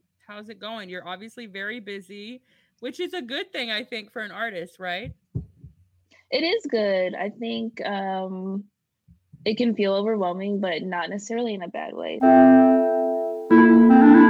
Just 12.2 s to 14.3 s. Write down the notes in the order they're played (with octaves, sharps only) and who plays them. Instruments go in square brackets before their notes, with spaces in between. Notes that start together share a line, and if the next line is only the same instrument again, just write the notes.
[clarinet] C4 [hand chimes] F4 A4 E5 G5
[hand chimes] A#3 F4 A4 [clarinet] E4
[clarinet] C4
D4
E4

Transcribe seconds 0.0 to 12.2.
How's it going? You're obviously very busy, which is a good thing, I think, for an artist, right? It is good. I think um, it can feel overwhelming, but not necessarily in a bad way.